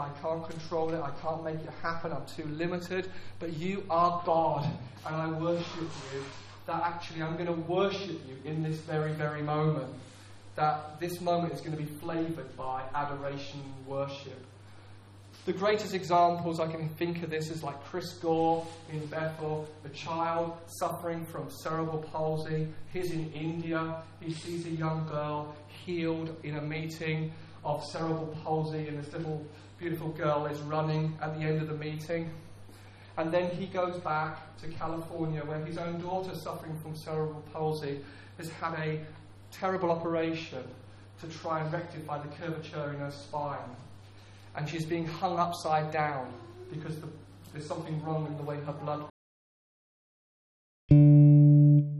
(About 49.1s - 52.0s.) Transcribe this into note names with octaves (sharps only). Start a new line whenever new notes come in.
D3